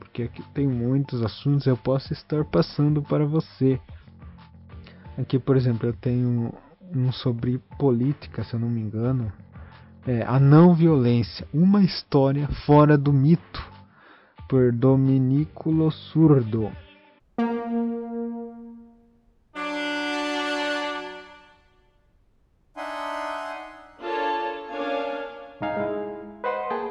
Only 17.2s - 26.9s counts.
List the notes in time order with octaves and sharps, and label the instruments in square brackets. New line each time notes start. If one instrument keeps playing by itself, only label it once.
[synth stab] A#3
[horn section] F#3 D4
[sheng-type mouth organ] D4 D#4 E5 F#5 G#5 C6
[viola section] D4 F4 A4 A#4 C#5 A5
C#4 D4 A#4 C#5 F5 G#5
[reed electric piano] C2 G#2 D#4 F5 G#5
G#3 E4
B4 C5 D#5 F#5 C6
A#3 G#4 G5 A5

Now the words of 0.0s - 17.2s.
Porque aqui tem muitos assuntos eu posso estar passando para você. Aqui, por exemplo, eu tenho um sobre política, se eu não me engano. É, a não violência, uma história fora do mito, por Dominico Surdo.